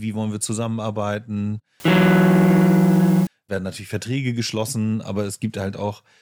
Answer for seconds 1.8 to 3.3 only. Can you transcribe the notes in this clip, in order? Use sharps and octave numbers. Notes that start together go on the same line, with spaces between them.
E3 F#3